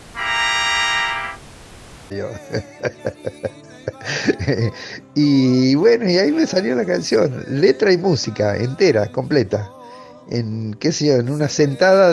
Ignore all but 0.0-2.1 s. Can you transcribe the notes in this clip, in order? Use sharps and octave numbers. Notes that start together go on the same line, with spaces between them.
A#3 E4 G4 A#5